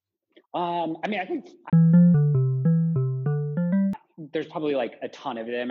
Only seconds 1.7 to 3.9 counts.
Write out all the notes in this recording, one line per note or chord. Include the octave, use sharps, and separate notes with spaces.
E3
F3
D3
C3
E3
C3
D3
F3
G3